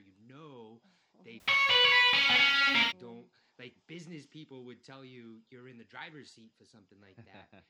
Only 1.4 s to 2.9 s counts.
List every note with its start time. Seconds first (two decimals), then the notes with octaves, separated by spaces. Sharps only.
1.49 C#5
1.70 B4
1.85 C#5
1.92 B4
2.14 C#4
2.30 B3
2.35 C#4
2.75 A#3